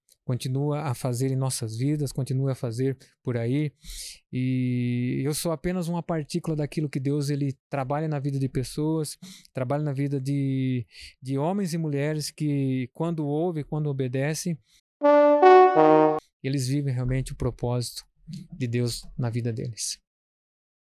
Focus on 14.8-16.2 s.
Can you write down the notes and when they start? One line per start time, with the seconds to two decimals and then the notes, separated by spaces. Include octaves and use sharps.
15.03 D4
15.42 F#4
15.76 D#3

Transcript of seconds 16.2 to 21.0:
eles vivem realmente o propósito de Deus na vida deles.